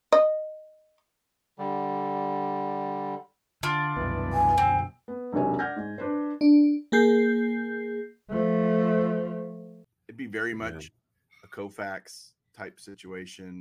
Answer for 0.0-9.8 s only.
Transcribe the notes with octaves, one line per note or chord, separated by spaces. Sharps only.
D#5
D3 G3
D3 D4 F4
C2 F#2 B2 E3 B3
G#5
F#2 B2 D3 C4
B3
E1 B1 C3 F#4 C#5 G#5
D5 F#5 F6 G6 G#6 A#6
G#2
D4 B4 C5
D4
A#3 G#4 G6 C7
F3 A3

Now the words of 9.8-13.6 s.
it'd be very much yeah. a Koufax type situation.